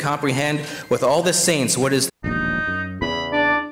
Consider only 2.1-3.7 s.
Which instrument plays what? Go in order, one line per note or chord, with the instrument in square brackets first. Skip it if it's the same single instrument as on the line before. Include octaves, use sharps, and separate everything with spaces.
[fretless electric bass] E1 A#1 D#2 [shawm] D#4
[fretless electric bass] F#2
[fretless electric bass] E2 C#3 [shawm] B5
[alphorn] D4 [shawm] D5